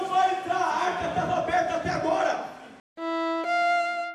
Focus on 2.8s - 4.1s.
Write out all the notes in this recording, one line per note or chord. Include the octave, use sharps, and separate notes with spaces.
E4
F5